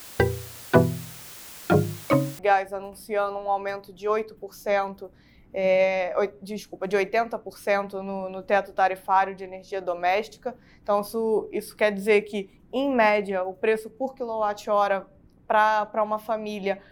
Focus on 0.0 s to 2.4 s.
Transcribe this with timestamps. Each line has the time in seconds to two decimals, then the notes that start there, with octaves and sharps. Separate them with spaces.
0.20 F2 A#2 G4 B4
0.74 G2 B2 E3 B3 F#4
1.70 G#2 D3 D#3 F#3 F4
2.10 C#3 C4 D#4 C#5